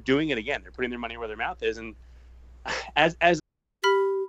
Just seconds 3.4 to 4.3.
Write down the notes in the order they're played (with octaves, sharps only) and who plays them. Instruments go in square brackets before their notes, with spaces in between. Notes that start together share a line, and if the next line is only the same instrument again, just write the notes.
[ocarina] G4 [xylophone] B5 F6 B6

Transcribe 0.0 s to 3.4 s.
doing it again. They're putting their money where their mouth is and as as